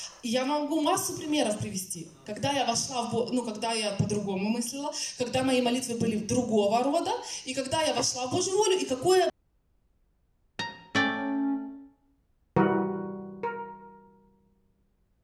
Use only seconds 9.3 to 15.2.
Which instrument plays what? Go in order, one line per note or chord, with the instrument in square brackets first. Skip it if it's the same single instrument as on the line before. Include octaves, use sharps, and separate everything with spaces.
[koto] A#5
[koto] A3 D5 G5 [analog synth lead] C#4
[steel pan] E3 G3 F#4 A#4 B4
A#4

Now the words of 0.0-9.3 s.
я могу массу примеров привести, когда я вошла в, ну, когда я по-другому мыслила, когда мои молитвы были другого рода, и когда я вошла в Божью волю, и какое